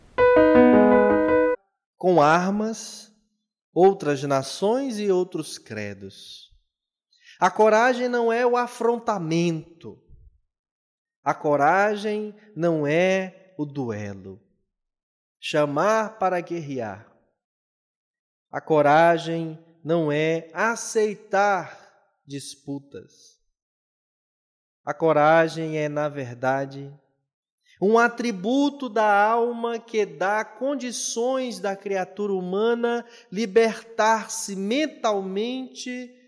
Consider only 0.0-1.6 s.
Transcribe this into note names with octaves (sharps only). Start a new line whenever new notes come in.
B4
D#4
B3
G#3
B4
D#4
B4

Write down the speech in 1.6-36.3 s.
com armas outras nações e outros credos. A coragem não é o afrontamento. A coragem não é o duelo. Chamar para guerrear. A coragem não é aceitar disputas. A coragem é, na verdade, um atributo da alma que dá condições da criatura humana libertar-se mentalmente